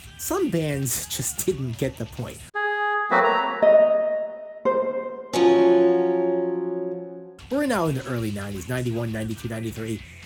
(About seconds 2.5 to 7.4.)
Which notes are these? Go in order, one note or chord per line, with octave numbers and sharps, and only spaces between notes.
G#4
F#3 A3 A#3 C4 F#4 B4
A#5
D#5
C5
F3 F#3 C#4